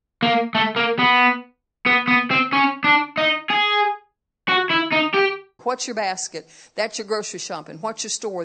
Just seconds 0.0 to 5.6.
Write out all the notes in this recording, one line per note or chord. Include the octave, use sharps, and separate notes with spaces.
A#3
A3
A#3
B3
B3
B3
C4
C#4
D4
D#4
G#4
F#4
E4
D#4
G4